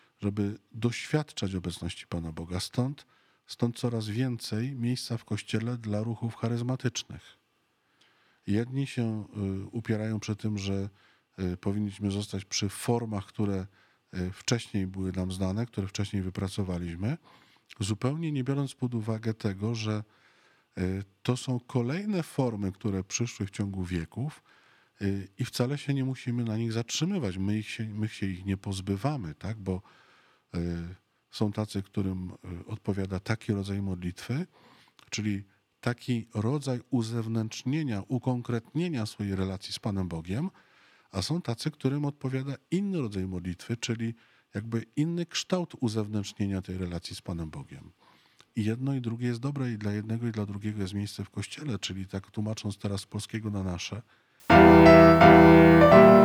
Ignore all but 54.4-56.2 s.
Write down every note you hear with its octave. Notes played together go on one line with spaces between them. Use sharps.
E2 E3 G3 F5
E5
E2 E3 G3 F5
D5
A#2 G3 E5